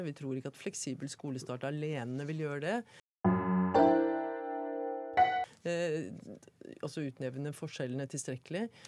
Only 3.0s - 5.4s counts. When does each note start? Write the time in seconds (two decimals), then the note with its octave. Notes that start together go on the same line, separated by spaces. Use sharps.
3.24 F#2
3.74 D4 E4 A#4 C5 G5
5.17 F#5 B6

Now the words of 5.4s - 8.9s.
Eh, altså utnevne forskjellene tilstrekkelig.